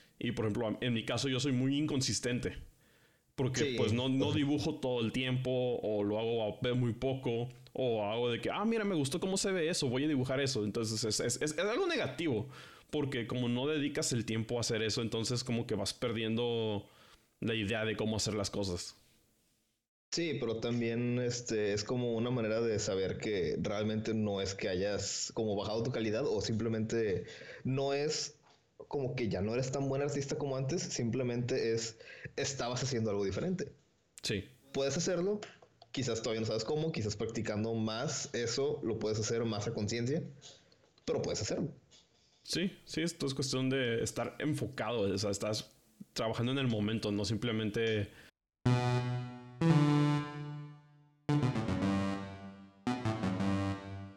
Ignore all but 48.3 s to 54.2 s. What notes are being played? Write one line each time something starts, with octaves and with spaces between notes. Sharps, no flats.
B2
E3
D3
D3
B2
A2
F#2
G2
B2
A2
F#2
G2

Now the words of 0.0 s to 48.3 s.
y, por ejemplo, en mi caso yo soy muy inconsistente. Porque Sí. pues no, no dibujo todo el tiempo o lo hago a- muy poco o hago de que, ah, mira, me gustó cómo se ve eso, voy a dibujar eso. Entonces es, es- es- es algo negativo porque como no dedicas el tiempo a hacer eso, entonces como que vas perdiendo la idea de cómo hacer las cosas. Sí, pero también este es como una manera de saber que realmente no es que hayas como bajado tu calidad o simplemente no es como que ya no eres tan buen artista como antes, simplemente es estabas haciendo algo diferente. Sí. Puedes hacerlo, quizás todavía no sabes cómo, quizás practicando más eso lo puedes hacer más a conciencia, pero puedes hacerlo. Sí, sí, esto es cuestión de estar enfocado, o sea, estás trabajando en el momento, no simplemente